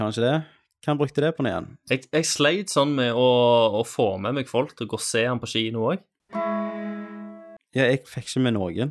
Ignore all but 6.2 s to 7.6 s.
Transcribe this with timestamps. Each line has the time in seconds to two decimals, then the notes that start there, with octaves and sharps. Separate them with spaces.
6.33 G#3 E4 C#6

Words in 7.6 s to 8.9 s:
Ja, jeg fikk ikke med noen.